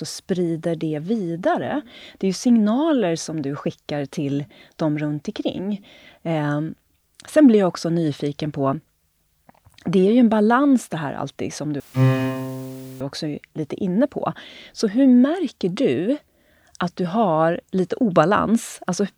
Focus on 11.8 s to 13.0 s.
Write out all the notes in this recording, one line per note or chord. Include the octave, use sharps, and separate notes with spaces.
C3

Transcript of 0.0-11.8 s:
sprider det vidare. Det är ju signaler signaler som du skickar till dem runt omkring. Eh, sen blir jag också nyfiken på det är ju en balans det här alltid, som du